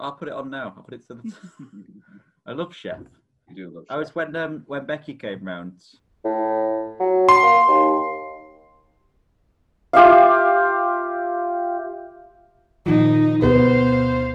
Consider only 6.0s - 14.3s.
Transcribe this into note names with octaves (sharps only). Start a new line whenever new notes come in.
A2
F#3
C6
A#3
D#2
F4 G4 E5 F5
A#2 D#3 F3 D#4
D2 B2 B3 C5 F5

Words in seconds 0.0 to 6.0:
I'll put it on now. I'll put it to the. I love chef. You do love. I was when um, when Becky came round.